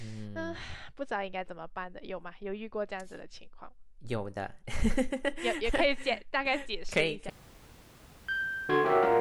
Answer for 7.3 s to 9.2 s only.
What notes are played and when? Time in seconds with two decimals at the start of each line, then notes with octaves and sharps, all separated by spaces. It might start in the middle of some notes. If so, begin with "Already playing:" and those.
8.28 G6
8.69 D3 F#4 C6 G#6
8.84 C#4 F#4 G4 A#4 C#5 E5
9.02 G3 F4 A#4 F5 F#5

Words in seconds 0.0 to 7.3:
嗯，不知道应该怎么办的，有吗？有遇过这样子的情况？有的，也也可以解 大概解释可以一下。